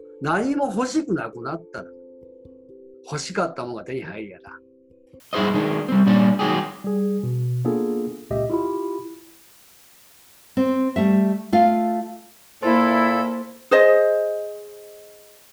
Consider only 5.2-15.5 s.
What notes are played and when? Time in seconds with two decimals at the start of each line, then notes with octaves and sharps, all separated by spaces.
5.33 G2 E4 G#4 C5 D#5
5.54 D#3 G#3 D4
5.89 G3 C4
6.06 A#2 G3 C#4 D4
6.39 D#3 F#3 G#3 G4 G#4
6.84 G3 G#4
7.23 B2
7.65 A#3 B3 D4 F4 G#4 A4
8.30 C#2 A#2 G4 D#5 E5
8.50 E4 F4 G4 B5
10.57 C4
10.96 G3 A3 E5
11.52 A3 F4 F5
12.62 A#2 A#3 E4 A4 C5 C6 A6
13.71 G#4 C5 D#5